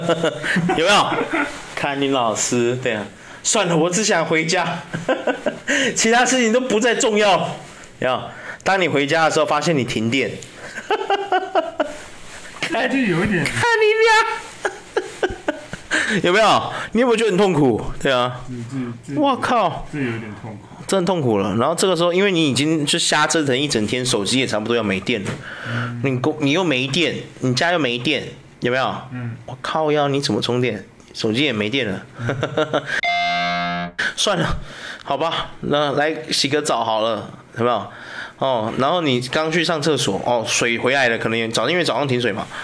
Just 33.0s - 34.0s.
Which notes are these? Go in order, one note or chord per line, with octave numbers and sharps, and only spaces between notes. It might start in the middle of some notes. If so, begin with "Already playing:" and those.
F2 F5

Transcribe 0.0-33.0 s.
有没有？看你老师，对啊，算了，我只想回家，其他事情都不再重要。有没有？当你回家的时候，发现你停电。哎，就有一点，看你俩， 有没有？你有没有觉得很痛苦？对啊，我靠，这有点痛苦，真的痛苦了。然后这个时候，因为你已经就瞎折腾一整天，手机也差不多要没电了，嗯、你公你又没电，你家又没电，有没有？嗯，我靠，要你怎么充电？手机也没电了，嗯、